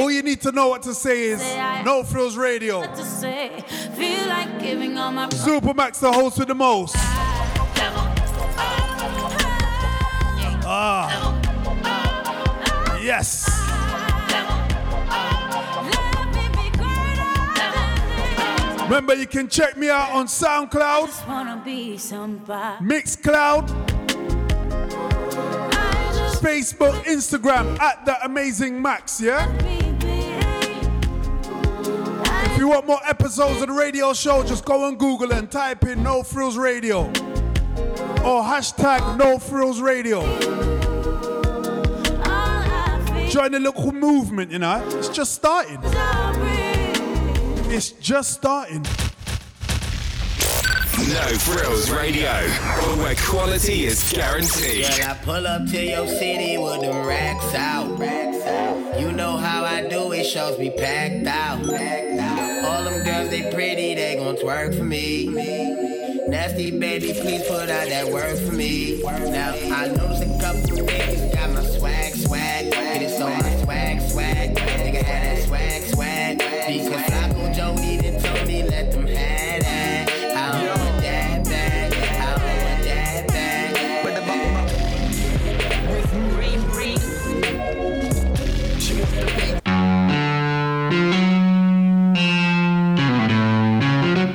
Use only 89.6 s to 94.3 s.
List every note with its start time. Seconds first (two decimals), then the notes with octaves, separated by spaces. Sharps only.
89.67 F#2
90.09 D3
90.91 F3
91.12 F#3
92.15 F3
92.99 C#3
93.08 B2
93.19 A2
93.29 A2
93.81 C#3
94.02 F3
94.16 F#3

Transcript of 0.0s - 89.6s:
All you need to know what to say is No Frills Radio. What to say? Feel like giving all my Supamaks, the host with the most. Ah. Yes. Remember, you can check me out on SoundCloud, Just wanna be somebody. Mixcloud, Facebook, Instagram at the Amazing Max. Yeah. If you want more episodes of the radio show, just go on Google and type in No Frills Radio or hashtag No Frills Radio. Join the local movement, you know. It's just starting. It's just starting. No Frills Radio, where quality is guaranteed. Girl, I pull up to your city with them racks out. Racks out. You know how I do it, shows be packed out. Packed out. All them girls, they pretty, they gon' twerk for me. Nasty baby, please put out that word for me. Now I noticed a couple niggas got my swag, swag. Get it on my swag, swag. Nigga had that swag, swag. Because Flacco